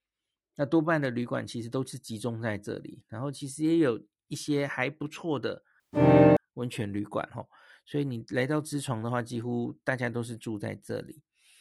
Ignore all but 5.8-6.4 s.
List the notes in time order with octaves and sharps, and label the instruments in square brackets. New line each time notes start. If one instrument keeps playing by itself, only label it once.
[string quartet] F2 C3 D#3 G3 D4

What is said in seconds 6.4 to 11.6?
温泉旅馆哦。所以你来到知床的话，几乎大家都是住在这里。